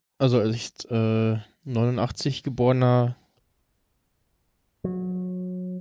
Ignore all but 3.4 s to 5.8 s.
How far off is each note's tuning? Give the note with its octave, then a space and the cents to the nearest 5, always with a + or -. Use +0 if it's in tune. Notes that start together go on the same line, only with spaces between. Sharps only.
F#3 -25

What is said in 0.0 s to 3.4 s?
Also als ich äh, 89 geborener,